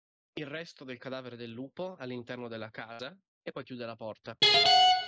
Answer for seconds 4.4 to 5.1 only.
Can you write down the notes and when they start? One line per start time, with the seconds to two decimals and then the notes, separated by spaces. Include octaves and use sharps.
4.43 G#4
4.54 F5
4.66 F#5